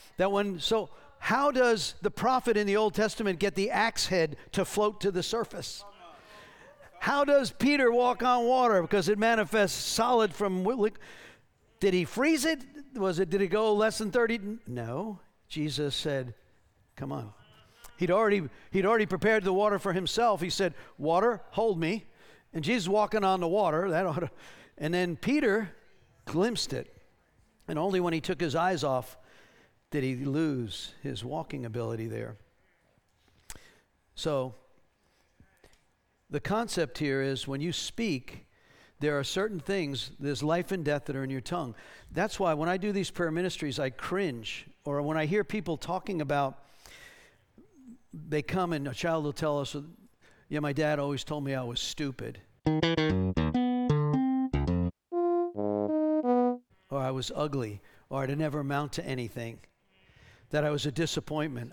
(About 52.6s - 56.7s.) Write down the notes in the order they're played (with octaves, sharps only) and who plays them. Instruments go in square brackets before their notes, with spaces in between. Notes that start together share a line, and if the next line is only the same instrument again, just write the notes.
[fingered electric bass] D#3
E3
D#3
F#2
D#2
B3
D3
C4
C#2
F2
[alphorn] F4
G#2
D#4
B3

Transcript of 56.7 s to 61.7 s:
or I was ugly, or I'd never amount to anything, that I was a disappointment.